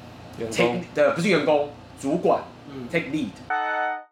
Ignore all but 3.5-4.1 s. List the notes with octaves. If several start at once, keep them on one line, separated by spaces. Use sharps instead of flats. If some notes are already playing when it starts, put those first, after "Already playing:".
Already playing: D#4 A4 D#5 F#5